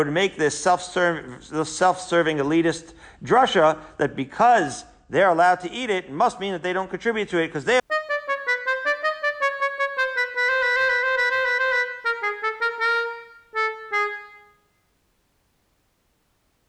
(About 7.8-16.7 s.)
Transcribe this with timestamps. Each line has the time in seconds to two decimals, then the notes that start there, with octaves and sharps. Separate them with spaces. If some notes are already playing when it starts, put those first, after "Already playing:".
7.91 D#5
8.10 D5
8.28 C#5
8.47 B4
8.67 C5
8.86 D5
9.04 D#5
9.23 D5
9.42 C#5
9.61 C#5
9.79 C#5
9.98 C5
10.17 B4
10.36 B4
10.49 C5
10.62 B4
10.77 C5
10.90 B4
11.03 C5
11.17 B4
11.31 C5
11.45 B4
11.59 C5
11.72 B4
12.05 A#4
12.23 G#4
12.43 A4
12.61 A#4
12.80 A#4
13.55 A4
13.93 G#4